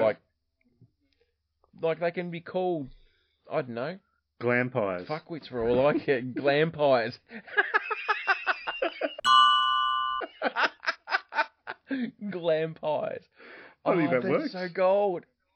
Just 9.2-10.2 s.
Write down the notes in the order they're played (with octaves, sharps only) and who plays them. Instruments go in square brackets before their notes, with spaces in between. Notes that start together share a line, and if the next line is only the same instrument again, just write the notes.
[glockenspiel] C6 D6 F#6 F#7